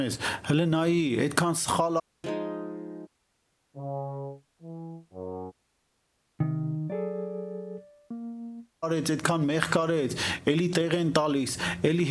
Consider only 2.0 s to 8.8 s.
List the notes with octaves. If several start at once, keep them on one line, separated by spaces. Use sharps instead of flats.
F3 G#3 D#4
C#3
E3
F#2
C3 D#3
F#3 G#4 A4 D5
A#3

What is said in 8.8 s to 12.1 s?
արեց, այդքան մեղք արեց, էլի տեղ են տալիս, էլի